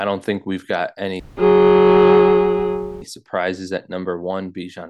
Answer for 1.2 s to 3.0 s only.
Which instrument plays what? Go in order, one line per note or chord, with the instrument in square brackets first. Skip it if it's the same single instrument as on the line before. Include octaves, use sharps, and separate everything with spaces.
[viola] F#3 G#4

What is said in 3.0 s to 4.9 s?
surprises at number one. Bijan